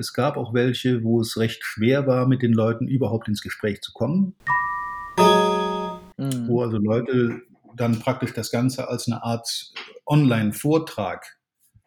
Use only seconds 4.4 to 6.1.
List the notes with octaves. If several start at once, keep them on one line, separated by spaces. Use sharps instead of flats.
B5 D6 A#6
F#3 G#3 A#5 D#6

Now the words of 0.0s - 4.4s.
Es gab auch welche, wo es recht schwer war, mit den Leuten überhaupt ins Gespräch zu kommen,